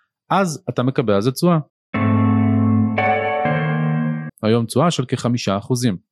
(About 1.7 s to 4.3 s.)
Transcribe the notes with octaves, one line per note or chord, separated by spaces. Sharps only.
G#2 A3 C4
A4 C#5 D5 F#5
D#3 A#3 C5